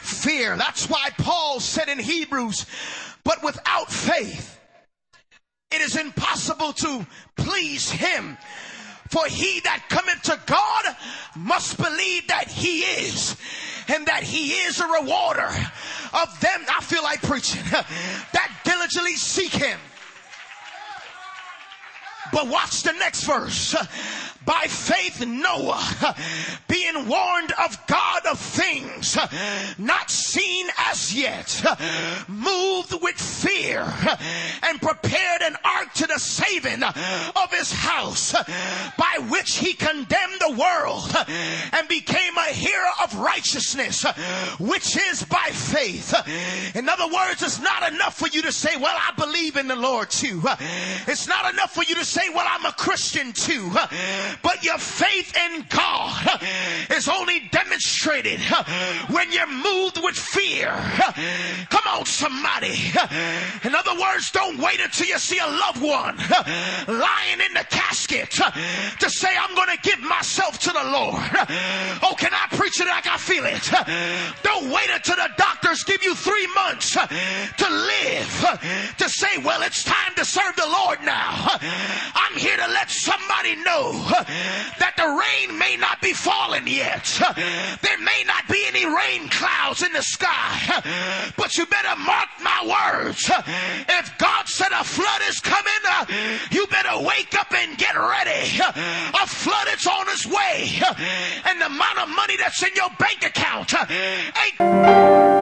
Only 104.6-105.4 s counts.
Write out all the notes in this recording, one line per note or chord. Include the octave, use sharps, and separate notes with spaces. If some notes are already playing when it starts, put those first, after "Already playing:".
Already playing: G3 F4 F5
G3
F5
G4 G5
D4